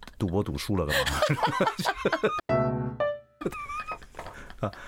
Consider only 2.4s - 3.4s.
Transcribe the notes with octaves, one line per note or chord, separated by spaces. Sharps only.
C#2 B2 A3 E5
D5